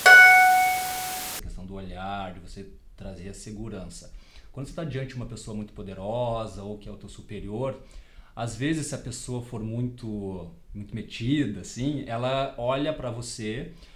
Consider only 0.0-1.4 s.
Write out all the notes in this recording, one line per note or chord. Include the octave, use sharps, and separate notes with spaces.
F#5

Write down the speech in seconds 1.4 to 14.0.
questão do olhar, de você trazer a segurança. Quando você está diante de uma pessoa muito poderosa ou que é o teu superior, Às vezes, se a pessoa for muito, muito metida, assim, ela olha para você